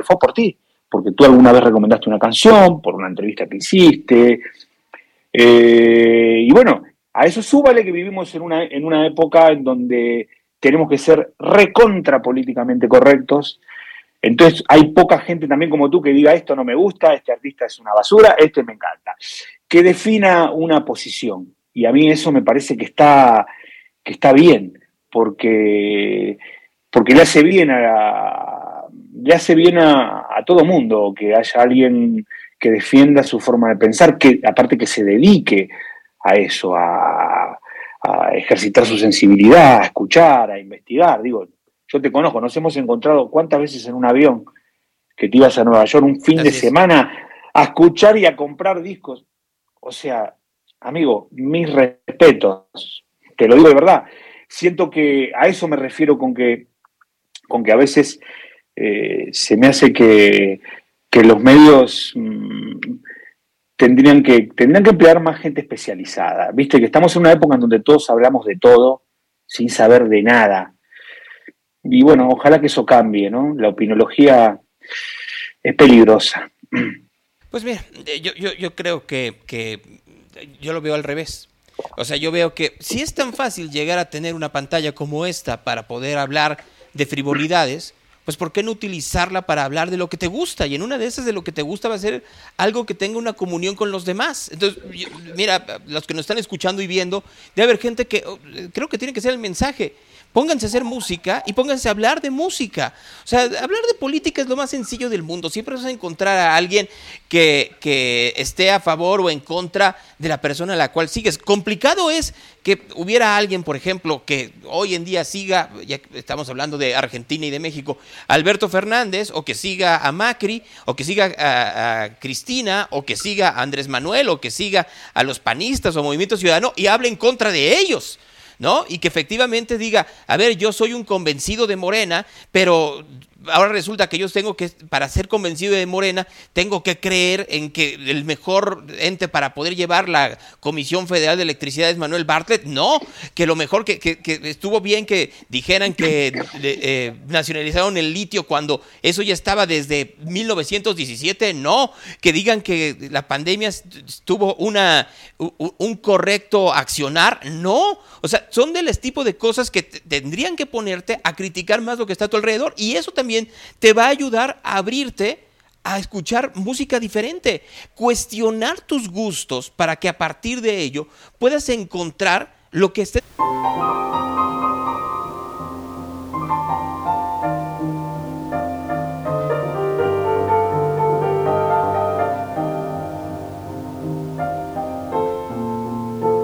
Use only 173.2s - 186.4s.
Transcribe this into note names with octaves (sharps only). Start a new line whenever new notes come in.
C3 A5 C6
G5 A#5
F3
D#6
A#5 D6
F2 A#5 D6
C6 D#6
F2
C6 D#6
C3 A#5 D6
F3
F2
F2
D#3 C6
D6
A5 C6
F2 G5 A#5
F2 F5 A5
D#3 D5 F5
D#3
F2
F2 D5 F5
D#3 D5 F5
D3 C5 D#5
A#4 D5
F3
G4
G2 G4 A#4
A4
G2
A4
D3 A4
A4
F3
G4 A#4
G2 D#5 G5
F5 A5
G2
D#5 G5
C3 D5 F5
D#3 D#5 G5
F2
F2
C3
D#3
F2 D5 F5
F2 D#5 G5
F3 A4 C5
A#2
A#2
F3 A4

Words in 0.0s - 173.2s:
Fue por ti, porque tú alguna vez recomendaste una canción, por una entrevista que hiciste. Eh, y bueno, a eso súbale que vivimos en una, en una época en donde tenemos que ser recontra políticamente correctos. Entonces hay poca gente también como tú que diga esto no me gusta, este artista es una basura, este me encanta que defina una posición. Y a mí eso me parece que está, que está bien, porque, porque le hace bien a, le hace bien a, todo mundo que haya alguien que defienda su forma de pensar, que aparte que se dedique a eso, a, a ejercitar su sensibilidad, a escuchar, a investigar. Digo, yo te conozco, nos hemos encontrado cuántas veces en un avión que te ibas a Nueva York un fin de semana a escuchar y a comprar discos. O sea, amigo, mis respetos, te lo digo de verdad. Siento que a eso me refiero con que, con que a veces eh, se me hace que, los medios mm, tendrían, que, tendrían que emplear más gente especializada. Viste que estamos en una época en donde todos hablamos de todo sin saber de nada. Y bueno, ojalá que eso cambie, ¿no? La opinología es peligrosa. Pues mira, eh, yo, yo, yo creo que, que yo lo veo al revés. O sea, yo veo que si es tan fácil llegar a tener una pantalla como esta para poder hablar de frivolidades, pues ¿por qué no utilizarla para hablar de lo que te gusta? Y en una de esas de lo que te gusta va a ser algo que tenga una comunión con los demás. Entonces, mira, los que nos están escuchando y viendo, debe haber gente que oh, creo que tiene que ser el mensaje pónganse a hacer música y pónganse a hablar de música. O sea, hablar de política es lo más sencillo del mundo. Siempre vas a encontrar a alguien que, que esté a favor o en contra de la persona a la cual sigues. Complicado es que hubiera alguien, por ejemplo, que hoy en día siga, ya estamos hablando de Argentina y de México, Alberto Fernández, o que siga a Macri, o que siga a, a Cristina, o que siga a Andrés Manuel, o que siga a los panistas o Movimiento Ciudadano y hable en contra de ellos. ¿No? Y que efectivamente diga, a ver, yo soy un convencido de Morena, pero ahora resulta que yo tengo que, para ser convencido de Morena, tengo que creer en que el mejor ente para poder llevar la Comisión Federal de Electricidad es Manuel Bartlett. No, que lo mejor que, estuvo bien que dijeran que eh, nacionalizaron el litio cuando eso ya estaba desde 1917. No, que digan que la pandemia tuvo una, un correcto accionar. No, o sea, son del tipo de cosas que tendrían que ponerte a criticar más lo que está a tu alrededor. Y eso también te va a ayudar a abrirte a escuchar música diferente, cuestionar tus gustos para que a partir de ello puedas encontrar lo que está